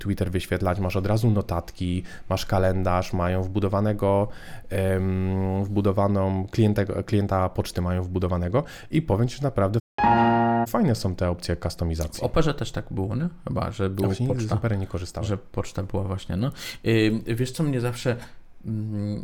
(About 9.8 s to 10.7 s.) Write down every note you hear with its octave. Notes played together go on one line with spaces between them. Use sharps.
G#5
A#2 A#5